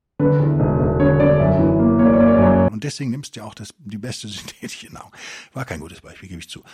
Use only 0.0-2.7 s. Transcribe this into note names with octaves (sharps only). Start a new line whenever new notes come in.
D3 B4
E2
E1
E1
D3 C#5
D3 D5
F#2 E5
E3
A#3
A#3 C#5
D5
C#5
A#3 D5
C#5
D5
F#2 C#5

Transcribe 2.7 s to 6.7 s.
Und deswegen nimmst du ja auch das, die beste synthetische Nahrung. War kein gutes Beispiel, gebe ich zu.